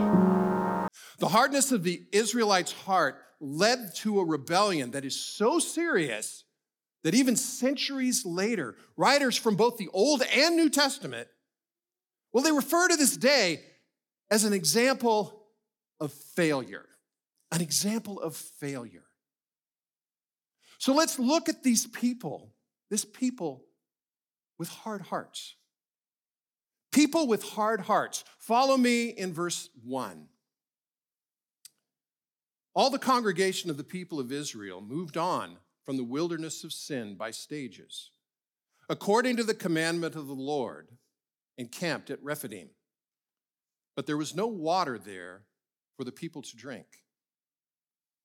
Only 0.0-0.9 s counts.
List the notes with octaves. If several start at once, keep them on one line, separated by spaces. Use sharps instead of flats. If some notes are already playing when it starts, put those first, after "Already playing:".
Already playing: D#2 C#3 F3 G#3 A#3 D#4
F#3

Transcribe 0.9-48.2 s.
The hardness of the Israelites' heart led to a rebellion that is so serious that even centuries later, writers from both the Old and New Testament, well, they refer to this day as an example of failure. An example of failure. So let's look at these people, this people with hard hearts. People with hard hearts. Follow me in verse 1. All the congregation of the people of Israel moved on from the wilderness of sin by stages, according to the commandment of the Lord, and camped at Rephidim. But there was no water there for the people to drink.